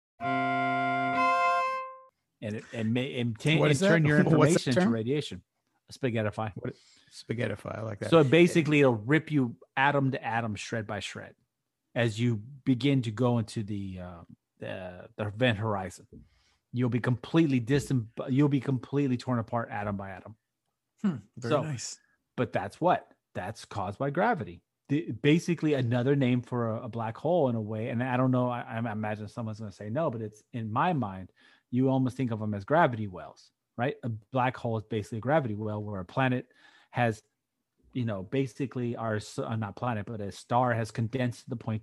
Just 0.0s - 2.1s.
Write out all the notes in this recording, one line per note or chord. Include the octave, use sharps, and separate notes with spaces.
C3 F5
C5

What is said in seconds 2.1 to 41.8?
and it and may and, What and that? turn your information into radiation. Spaghettify spaghettify I like that. so basically it'll rip you atom to atom shred by shred as you begin to go into the uh, the, the event horizon you'll be completely distant you'll be completely torn apart atom by atom. Hmm, very So- nice. but that's what? That's caused by gravity. The, basically another name for a, a black hole in a way and i don't know i, I imagine someone's going to say no but it's in my mind you almost think of them as gravity wells right? A black hole is basically a gravity well where a planet has you know basically our uh, not planet but a star has condensed to the point